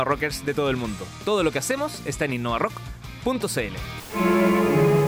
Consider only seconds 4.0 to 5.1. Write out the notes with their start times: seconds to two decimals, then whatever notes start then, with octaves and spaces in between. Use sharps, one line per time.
4.10 F#3 G#3 E4 F4 A4 C#5
4.65 D3 E3 F3 G#4